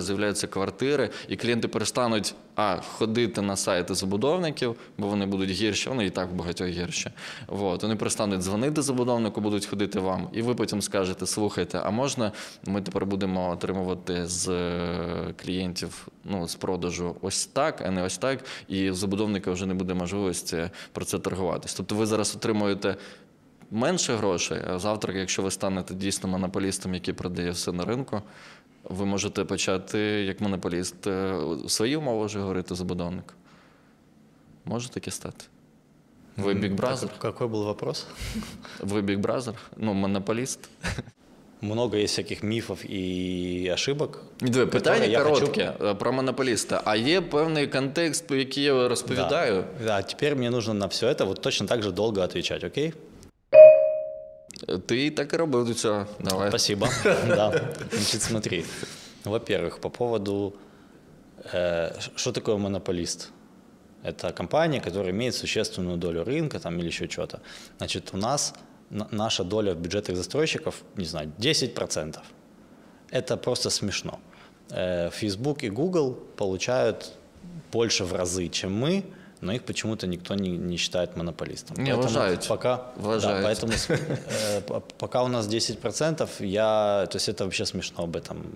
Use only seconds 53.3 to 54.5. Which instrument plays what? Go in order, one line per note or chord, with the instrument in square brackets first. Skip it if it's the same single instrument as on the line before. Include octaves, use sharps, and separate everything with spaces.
[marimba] C#5 D#5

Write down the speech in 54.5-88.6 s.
Ти так і робив до цього. Давай. Спасибо. Да. Значит, смотри. Во-первых, по поводу, э, что такое монополист? Это компания, которая имеет существенную долю рынка там, или еще что-то. Значит, у нас на- наша доля в бюджетах застройщиков, не знаю, 10%. Это просто смешно. Э, Facebook и Google получают больше в разы, чем мы, но их почему-то никто не, не считает монополистом. Не, Поэтому уважают. Пока, Уважают. Да, поэтому э, пока у нас 10%, я, то есть это вообще смешно об этом